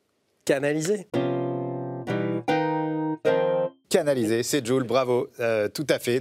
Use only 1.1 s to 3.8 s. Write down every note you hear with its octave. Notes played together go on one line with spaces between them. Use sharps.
C3 F3 B3 C#4 F4
B2 E3 G3 D#4
D#3 D#4 B4 F5 G5
D#3 F3 C4 A#4 C5 D#5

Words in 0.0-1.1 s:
Canaliser.